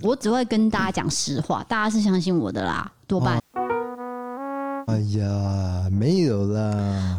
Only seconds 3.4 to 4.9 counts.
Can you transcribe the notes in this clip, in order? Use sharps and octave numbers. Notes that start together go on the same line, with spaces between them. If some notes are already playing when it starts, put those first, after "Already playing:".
B3 F#4
A#4
B3
C#4